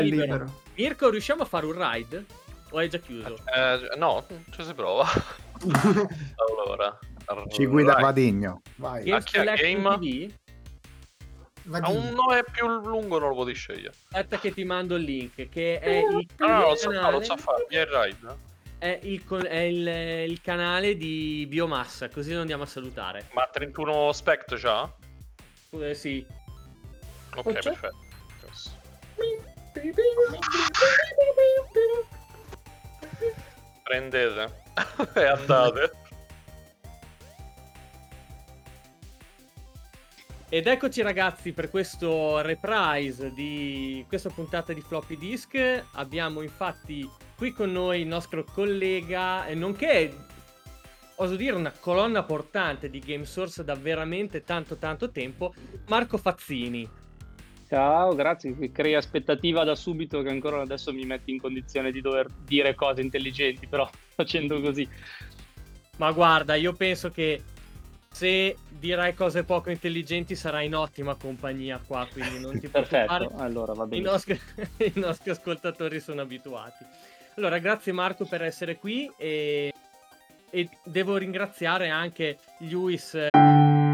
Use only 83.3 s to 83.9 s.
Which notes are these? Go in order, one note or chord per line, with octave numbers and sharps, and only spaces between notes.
D3 G5